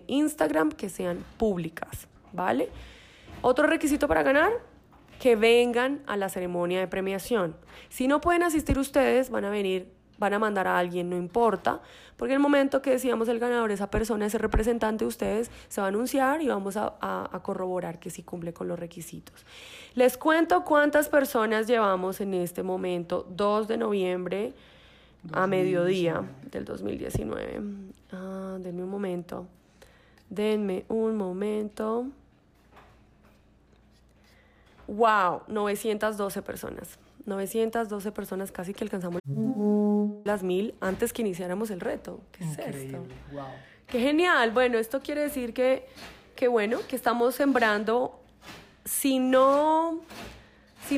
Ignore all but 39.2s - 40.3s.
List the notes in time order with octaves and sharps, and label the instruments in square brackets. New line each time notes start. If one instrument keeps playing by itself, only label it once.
[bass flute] C#3
A3
C4
G#3